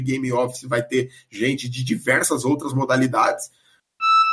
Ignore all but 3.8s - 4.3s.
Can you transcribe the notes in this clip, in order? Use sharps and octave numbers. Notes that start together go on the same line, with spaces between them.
E6